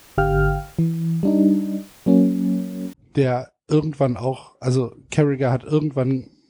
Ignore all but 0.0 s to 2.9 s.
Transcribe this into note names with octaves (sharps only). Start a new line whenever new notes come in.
G#1 D3 G4 F5 G5 F6
E3
G3 D4 D#4
F#3 A#3 C#4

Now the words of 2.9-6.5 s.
der irgendwann auch, also Carragher hat irgendwann